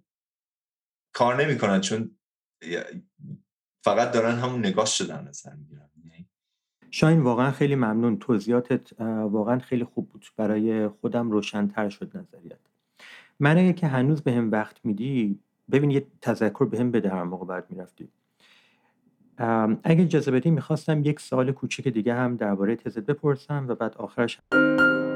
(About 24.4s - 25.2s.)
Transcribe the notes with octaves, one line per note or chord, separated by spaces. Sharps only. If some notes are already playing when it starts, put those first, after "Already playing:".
D#3 C4 D#4 F6
F6